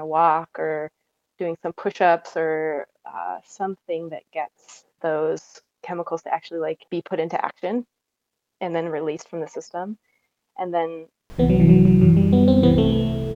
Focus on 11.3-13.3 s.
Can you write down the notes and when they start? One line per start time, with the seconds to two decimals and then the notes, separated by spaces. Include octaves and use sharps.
11.38 C2 C3 E3 B3
11.50 F#3
11.60 E3
11.69 F#3
11.85 F#3
12.01 F#2 E3 F#3
12.17 G3
12.33 B3
12.48 C4
12.63 C2 C3 E3 B3
12.78 A3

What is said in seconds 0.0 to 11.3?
a walk or doing some push-ups or uh, something that gets those chemicals to actually like be put into action and then released from the system. And then